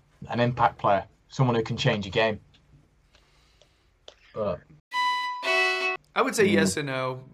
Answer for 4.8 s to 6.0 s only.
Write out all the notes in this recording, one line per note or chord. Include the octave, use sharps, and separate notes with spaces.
B5
F#4 E5